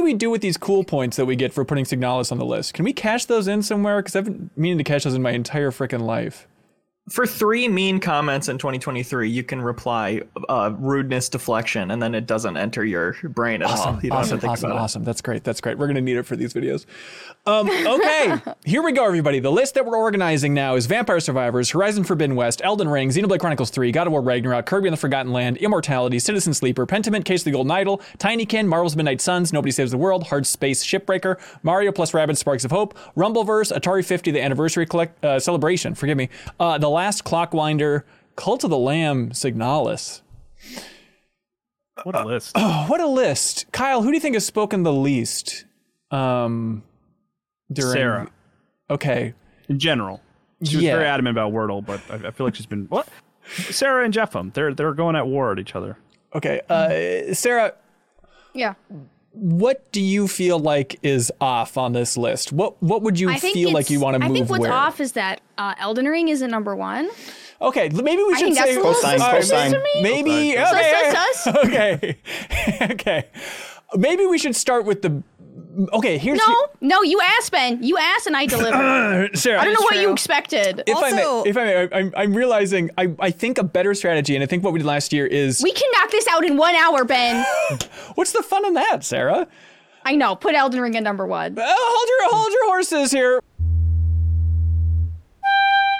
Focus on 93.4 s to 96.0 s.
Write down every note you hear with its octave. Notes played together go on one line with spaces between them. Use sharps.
E2
G5